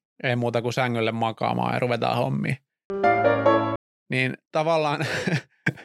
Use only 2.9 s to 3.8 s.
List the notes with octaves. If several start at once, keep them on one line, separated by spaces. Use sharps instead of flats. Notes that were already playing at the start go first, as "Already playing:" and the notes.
Already playing: G3
A2 D5 F5
C#4 A#4 D5
E4 A4 C#5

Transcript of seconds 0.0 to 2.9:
ei muuta kuin sängylle makaamaan ja ruvetaan hommiin.